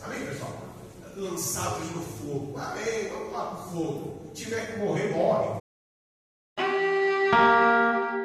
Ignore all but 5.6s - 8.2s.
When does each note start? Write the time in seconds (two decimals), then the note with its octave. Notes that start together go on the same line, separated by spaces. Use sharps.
6.57 G4
7.33 A#3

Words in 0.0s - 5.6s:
Amém, pessoal? Lançados no fogo. Amém. Vamos lá para o fogo. Tiver que morrer, morre.